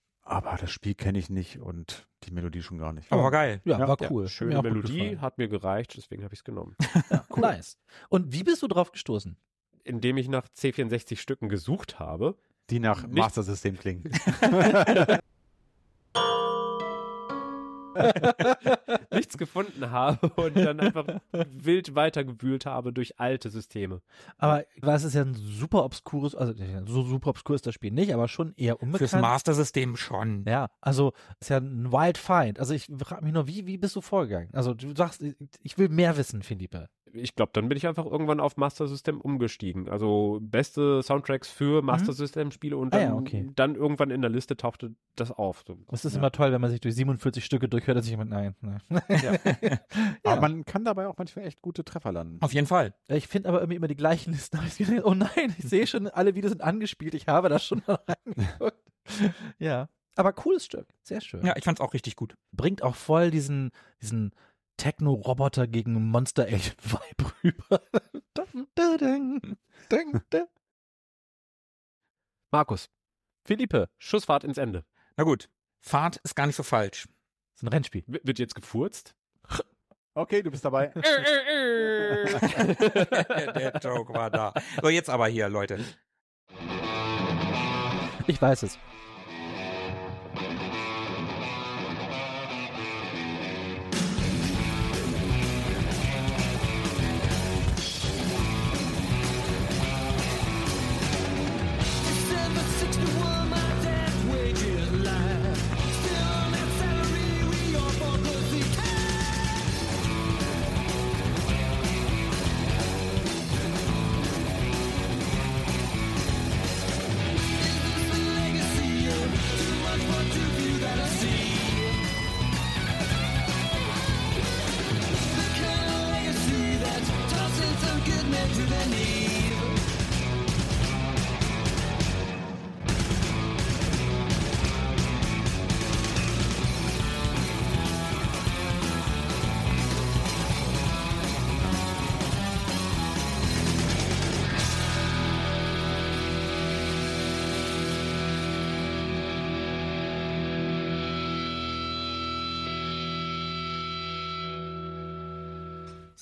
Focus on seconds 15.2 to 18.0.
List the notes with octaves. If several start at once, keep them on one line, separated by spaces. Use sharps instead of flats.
F3 G#3 A#3 B5 D6 G7
E5
C#4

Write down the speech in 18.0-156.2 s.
nichts gefunden habe und dann einfach wild weitergewühlt habe durch alte Systeme. Aber was ist ja ein super obskures, also so super obskur ist das Spiel nicht, aber schon eher unbekannt. Fürs Master-System schon. Ja, also ist ja ein Wild Find. Also ich frage mich nur, wie, wie bist du vorgegangen? Also du sagst, ich will mehr wissen, Philippe. Ich glaube, dann bin ich einfach irgendwann auf Master System umgestiegen. Also beste Soundtracks für Master System Spiele und Ah dann, ja, okay. dann irgendwann in der Liste tauchte das auf. Es ist immer toll, wenn man sich durch 47 Stücke durchhört, dass ich jemand, nein, nein. Aber man kann dabei auch manchmal echt gute Treffer landen. Auf jeden Fall. Ich finde aber irgendwie immer die gleichen Listen. Oh nein, ich sehe schon, alle Videos sind angespielt. Ich habe das schon mal reingeguckt. Ja. Aber cooles Stück. Sehr schön. Ja, ich fand's auch richtig gut. Bringt auch voll diesen, diesen Techno-Roboter gegen Monster Alien Vibe rüber. Markus, Philippe, Schussfahrt ins Ende. Na gut. Fahrt ist gar nicht so falsch. ist ein Rennspiel. W wird jetzt gefurzt? Okay, du bist dabei. Der Joke war da. So, jetzt aber hier, Leute. Ich weiß es.